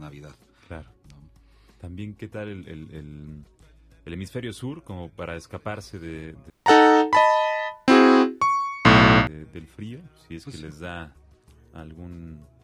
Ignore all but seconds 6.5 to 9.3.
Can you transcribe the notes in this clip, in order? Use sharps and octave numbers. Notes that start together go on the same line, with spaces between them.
D#4 A4 F#5 A5 A#5
D#5 A5 B5
C4 E4 F#4 G#4
C#6
B1 A2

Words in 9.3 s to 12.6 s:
del frío? Si es pues que les da algún...